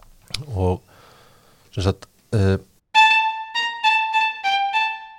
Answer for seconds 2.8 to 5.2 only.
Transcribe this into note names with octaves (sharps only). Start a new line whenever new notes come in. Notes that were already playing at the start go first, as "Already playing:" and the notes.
A5
A#5
A5
A5
G5
A5